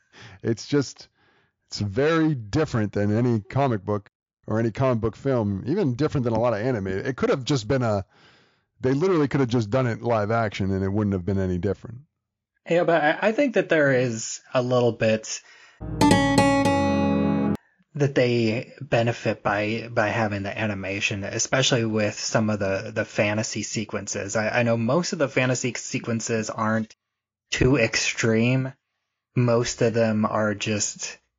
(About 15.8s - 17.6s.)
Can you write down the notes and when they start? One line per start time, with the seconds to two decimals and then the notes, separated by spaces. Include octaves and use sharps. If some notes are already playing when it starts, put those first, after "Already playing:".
Already playing: A#1 G#2 D#3
16.01 D4
16.11 C#4
16.38 C#4
16.65 F#2 C#3 E3 G#3 C#4